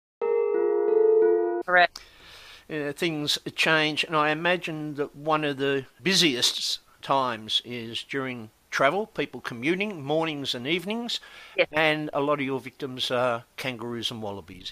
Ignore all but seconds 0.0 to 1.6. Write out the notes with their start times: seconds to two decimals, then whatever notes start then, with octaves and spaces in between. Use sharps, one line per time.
0.22 G#4 A#4
0.54 F4
0.88 A4
1.22 F4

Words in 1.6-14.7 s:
correct. Uh, things change, and I imagine that one of the busiest times is during travel, people commuting mornings and evenings, yes. and a lot of your victims are kangaroos and wallabies.